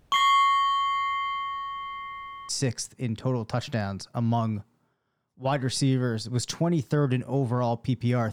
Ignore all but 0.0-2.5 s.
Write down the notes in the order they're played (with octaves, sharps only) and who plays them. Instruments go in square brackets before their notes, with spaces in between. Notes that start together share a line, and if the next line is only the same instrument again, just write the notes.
[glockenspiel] C#6 [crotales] A#6 C7 G7